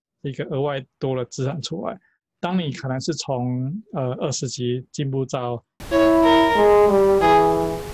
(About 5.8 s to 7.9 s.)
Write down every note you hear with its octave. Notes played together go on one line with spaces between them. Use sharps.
E4 C#5
A#4
G#3
G3
E3 G#4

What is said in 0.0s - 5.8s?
一个额外多的资产出来。当你可能是从呃二十级进步到